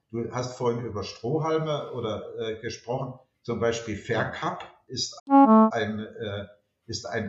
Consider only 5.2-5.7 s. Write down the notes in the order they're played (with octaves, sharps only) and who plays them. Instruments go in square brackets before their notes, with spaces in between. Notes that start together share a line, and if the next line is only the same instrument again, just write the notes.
[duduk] C#4
A3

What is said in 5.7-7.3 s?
ein äh, ist ein